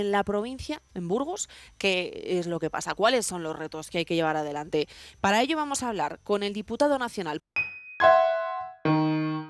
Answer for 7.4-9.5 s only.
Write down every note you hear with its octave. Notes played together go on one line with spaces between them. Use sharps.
D#7
E5 F#5 C6 G#6
D#3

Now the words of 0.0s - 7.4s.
en la provincia, en Burgos, ¿qué es lo que pasa? ¿Cuáles son los retos que hay que llevar adelante? Para ello vamos a hablar con el diputado nacional